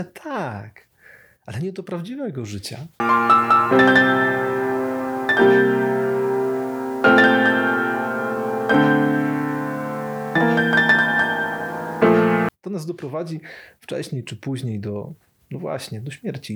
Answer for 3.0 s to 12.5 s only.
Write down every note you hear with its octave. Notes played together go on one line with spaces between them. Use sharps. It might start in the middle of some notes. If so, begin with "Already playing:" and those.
Already playing: A#2 D6 F6
C6
E6
E6
C3 G3 C4
A6
G6
A6
A6
C3 G3 A#3 G6
A#2 A3 C4 F6
A6
G6
G6
D3 A3 C4 G6
E3 A6
A#3
G6
G6
A6
A6
G6
G6
A#2 F3 A3